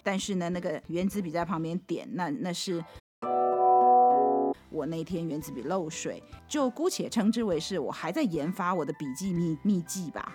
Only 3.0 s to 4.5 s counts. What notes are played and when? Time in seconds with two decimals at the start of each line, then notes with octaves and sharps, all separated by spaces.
3.22 B2 D5 E5
3.52 B3
3.81 B2
4.10 C#3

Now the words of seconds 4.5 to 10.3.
我那天原子笔漏水，就姑且称之为是我还在研发我的笔记秘秘技吧。